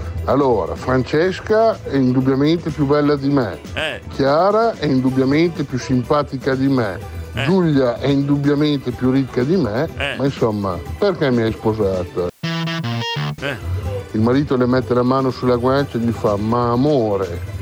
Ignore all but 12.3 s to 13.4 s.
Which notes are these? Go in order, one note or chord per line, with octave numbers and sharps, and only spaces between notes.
E3
E3
A#2
A#4
D2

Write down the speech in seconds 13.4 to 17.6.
Eh. Il marito le mette la mano sulla guancia e gli fa: Ma amore,